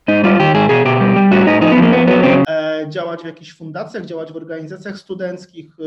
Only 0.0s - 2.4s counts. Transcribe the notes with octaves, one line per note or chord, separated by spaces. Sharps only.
G#2 D#4
G3 F4
D#3 G4
G#2 G#4
B2 G#4
B2 G4
G3
G3
A2 F#4
A2 D#4
F3 D#4
B3
F3
A#3
F2 B3
F#3 B3
C#3 C4